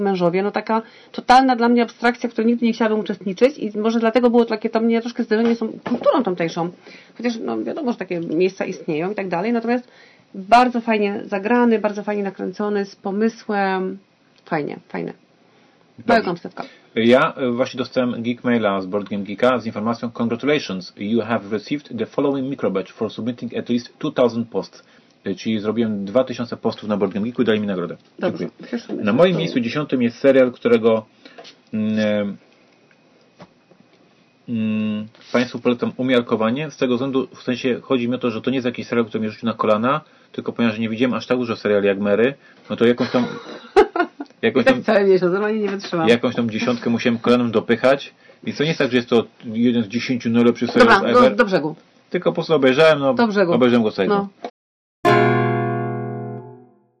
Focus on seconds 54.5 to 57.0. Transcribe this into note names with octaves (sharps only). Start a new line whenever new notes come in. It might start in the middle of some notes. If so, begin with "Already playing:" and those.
B2 G#3 F4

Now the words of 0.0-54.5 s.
mężowie, no taka totalna dla mnie abstrakcja, w której nigdy nie chciałabym uczestniczyć i może dlatego było takie to mnie troszkę zderzenie z kulturą tamtejszą. Chociaż no wiadomo, że takie miejsca istnieją i tak dalej, natomiast bardzo fajnie zagrany, bardzo fajnie nakręcony, z pomysłem. Fajnie, fajne. Welcome, Stefka. Ja e, właśnie dostałem geek maila z Board Game Geeka z informacją Congratulations, you have received the following microbatch for submitting at least 2000 posts. E, czyli zrobiłem 2000 postów na Board Game Geeku i dali mi nagrodę. Dobrze. Na moim miejscu dziesiątym jest serial, którego mm, Państwu polecam umiarkowanie, z tego względu, w sensie chodzi mi o to, że to nie jest jakiś serial, który mnie rzucił na kolana, tylko ponieważ nie widziałem aż tak dużo seriali jak Mary, no to jakąś tam jakąś tam, cały miesiąc, normalnie nie wytrzymam. Jakąś tam dziesiątkę musiałem kolanem dopychać, więc to nie jest tak, że jest to jeden z dziesięciu najlepszych serialów Dobra, ever. Do, do brzegu. Tylko po prostu obejrzałem, no, do brzegu. obejrzałem go sobie. No.